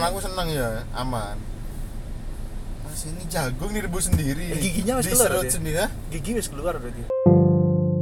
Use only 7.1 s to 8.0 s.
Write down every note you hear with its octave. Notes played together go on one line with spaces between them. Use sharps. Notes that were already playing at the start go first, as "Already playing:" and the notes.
Already playing: C5
G2 D3 F3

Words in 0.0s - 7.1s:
anakku seneng ya. Aman. Mas ini jagung direbus sendiri. Eh, giginya masih keluar dia? sendiri ya? Gigi wis keluar berarti